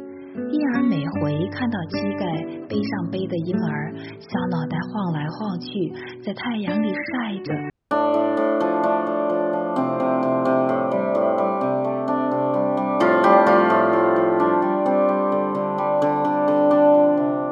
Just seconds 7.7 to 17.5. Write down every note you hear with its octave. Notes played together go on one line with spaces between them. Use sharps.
A2 D4
A2
A2
F3
A3 D4
A3
F3
F3
C3 C4
C3
C3
C3
A2
G3
A2
G3
C3
A3
C3 D4
C3
G3
G3
A2 F3 F4
A2 G3 G4
A2 F3 F4
A2
A2
F3
G3 D4
G3
G3 C4
G3
D3
D3
G3
D3
D3
D3
D3 D4
F3
C3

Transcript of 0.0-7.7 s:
因而每回看到膝盖背上背的婴儿，小脑袋晃来晃去，在太阳里晒着，